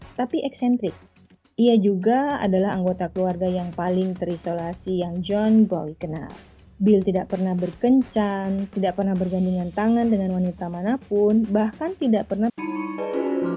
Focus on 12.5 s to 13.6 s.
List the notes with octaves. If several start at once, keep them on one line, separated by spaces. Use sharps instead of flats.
G3 D#4 E4 B5 C#7 D#7
C#6
G#4 B4 D5 D#5 G#5 A5
C#4 D#4 F4 F#4 B4 C5
F3 A3 C6 D6 F6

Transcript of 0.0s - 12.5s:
tapi eksentrik. Ia juga adalah anggota keluarga yang paling terisolasi yang John Bowie kenal. Bill tidak pernah berkencan, tidak pernah bergandingan tangan dengan wanita mana pun, bahkan tidak pernah